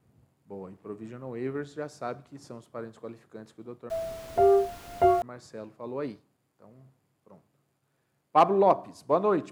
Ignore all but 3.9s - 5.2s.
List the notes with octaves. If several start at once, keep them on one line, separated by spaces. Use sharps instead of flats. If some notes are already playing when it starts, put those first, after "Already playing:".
Already playing: E5
G4 F5
F#4 F5